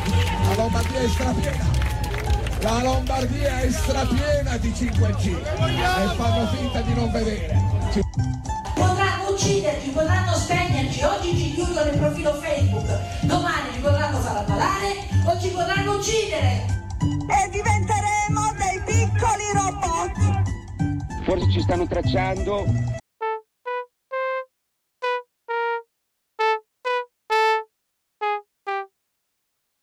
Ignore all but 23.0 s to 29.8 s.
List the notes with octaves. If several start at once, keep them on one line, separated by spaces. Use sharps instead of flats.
A4
B4
C5
B4
A#4
A4
B4
A4
G#4
G4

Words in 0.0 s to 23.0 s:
La Lombardia è strapiena. La Lombardia è strapiena di 5G e fanno finta di non vedere. Ucciderci, potranno spegnerci, oggi ci chiudono il profilo Facebook, domani ci potranno far ammalare o ci potranno uccidere. E diventeremo dei piccoli robot. Forse ci stanno tracciando.